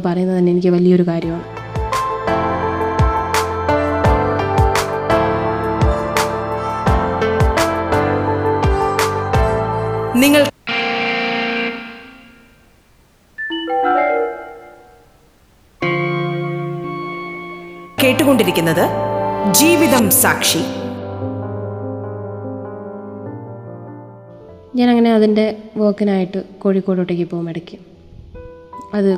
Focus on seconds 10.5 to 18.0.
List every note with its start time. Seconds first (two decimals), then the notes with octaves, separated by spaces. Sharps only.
10.69 A#3 C4
13.38 A6
13.50 E4 F#7
13.67 B4 G5
13.83 D4 F4 F#5 E6 F6 G6
13.94 C#5 D5 E5 G#5 C7
14.09 A#4
15.82 D3 F3 C#6
16.84 D4 C#6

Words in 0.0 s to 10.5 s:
പറയുന്നത് തന്നെ എനിക്ക് വലിയൊരു കാര്യമാണ്. നിങ്ങൾ